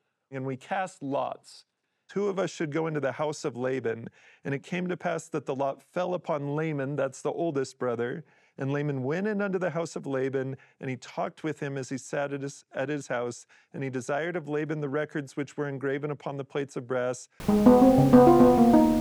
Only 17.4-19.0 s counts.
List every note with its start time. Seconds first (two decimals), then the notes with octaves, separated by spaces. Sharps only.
17.48 G#3
17.66 B3
17.81 C4
17.98 C#3
18.13 B3
18.27 F4
18.40 B3
18.58 A#3
18.73 D#4